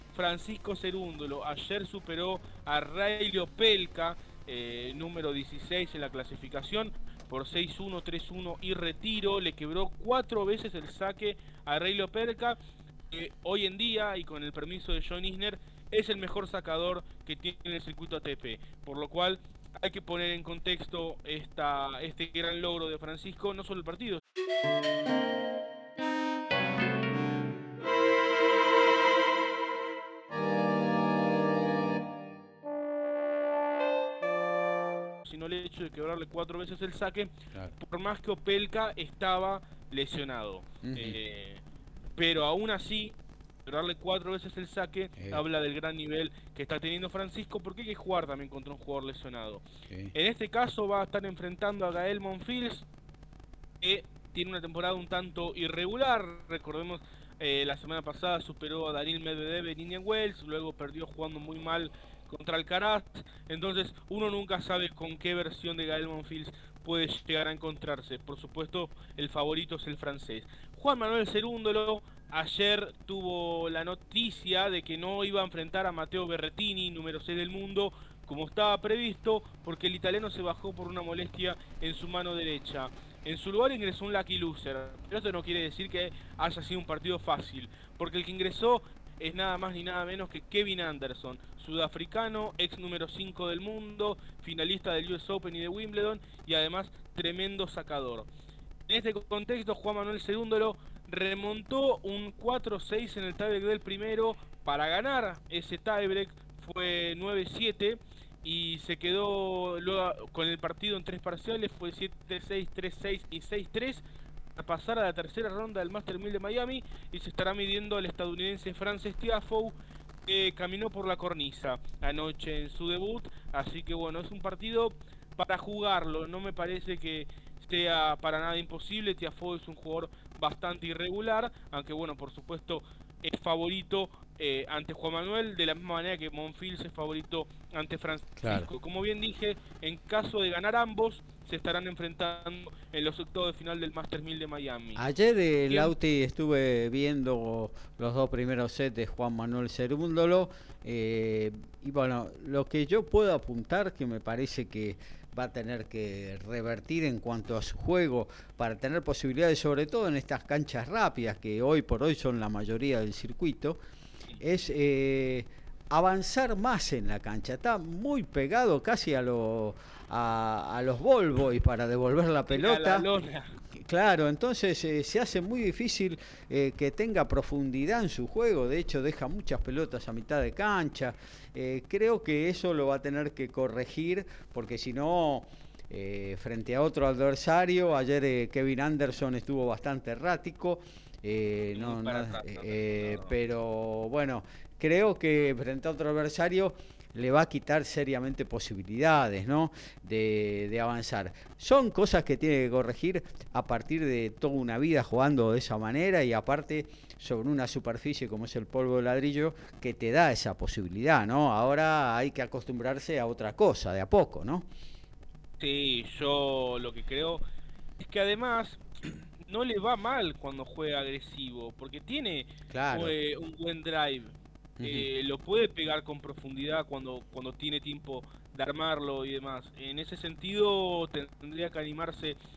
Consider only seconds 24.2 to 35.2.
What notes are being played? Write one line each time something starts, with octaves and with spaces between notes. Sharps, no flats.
F#4
E5
D3
D#5
A#3 C4 D#5
C4 D#4
G2 C3 F#3 G3 B4 C#5 F5
A3 B3 F#4 A4 C5
D3 A#4
E4 A#4 C5 B5 C6
G2 D#3 A#3 D5 G#5 A#5
D4
C5
F3 D5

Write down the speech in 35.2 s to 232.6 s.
sino el hecho de quebrarle cuatro veces el saque, por más que Opelka estaba lesionado. Eh, pero aún así, quebrarle cuatro veces el saque Eh. habla del gran nivel que está teniendo Francisco, porque hay que jugar también contra un jugador lesionado. En este caso va a estar enfrentando a Gael Monfils, tiene una temporada un tanto irregular. Recordemos, eh, la semana pasada superó a Daniel Medvedev en Indian Wells, luego perdió jugando muy mal contra Alcaraz. Entonces, uno nunca sabe con qué versión de Gael Monfils puede llegar a encontrarse. Por supuesto, el favorito es el francés. Juan Manuel Cerúndolo ayer tuvo la noticia de que no iba a enfrentar a Matteo Berrettini, número 6 del mundo, como estaba previsto, porque el italiano se bajó por una molestia en su mano derecha. En su lugar ingresó un lucky loser, pero esto no quiere decir que haya sido un partido fácil, porque el que ingresó es nada más ni nada menos que Kevin Anderson, sudafricano, ex número 5 del mundo, finalista del US Open y de Wimbledon, y además tremendo sacador. En este contexto, Juan Manuel Segúndolo remontó un 4-6 en el tiebreak del primero para ganar ese tiebreak, fue 9-7 y se quedó luego con el partido en tres parciales, fue 7-6, 3-6 y 6-3 a pasar a la tercera ronda del Master 1000 de Miami y se estará midiendo al estadounidense Frances Tiafoe eh, caminó por la cornisa anoche en su debut, así que bueno, es un partido para jugarlo, no me parece que sea para nada imposible, Tiafoe es un jugador bastante irregular, aunque bueno, por supuesto es favorito eh, ante Juan Manuel, de la misma manera que Monfils es favorito ante Francisco. Como bien dije, en caso de ganar ambos, se estarán enfrentando en los octavos de final del Master 1000 de Miami. Ayer de Lauti estuve viendo los dos primeros sets de Juan Manuel Cerúndolo eh, y bueno, lo que yo puedo apuntar que me parece que va a tener que revertir en cuanto a su juego para tener posibilidades, sobre todo en estas canchas rápidas que hoy por hoy son la mayoría del circuito, es eh, avanzar más en la cancha. Está muy pegado casi a, lo, a, los Volvo y para devolver la pelota. Claro, entonces eh, se hace muy difícil eh, que tenga profundidad en su juego. De hecho, deja muchas pelotas a mitad de cancha. creo que eso lo va a tener que corregir porque si no... frente a otro adversario, ayer Kevin Anderson estuvo bastante errático, eh, no, eh, pero bueno, creo que frente a otro adversario le va a quitar seriamente posibilidades ¿no? de, avanzar. Son cosas que tiene que corregir a partir de toda una vida jugando de esa manera y aparte sobre una superficie como es el polvo de ladrillo que te da esa posibilidad. ¿no? Ahora hay que acostumbrarse a otra cosa, de a poco. ¿no? Sí, yo lo que creo es que además no le va mal cuando juega agresivo, porque tiene un buen drive. Eh, lo puede pegar con profundidad cuando, cuando tiene tiempo de armarlo y demás. En ese sentido tendría que animarse